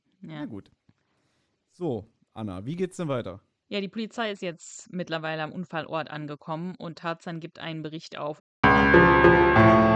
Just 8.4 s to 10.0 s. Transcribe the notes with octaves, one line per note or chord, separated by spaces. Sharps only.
C#2
F3
F3
A2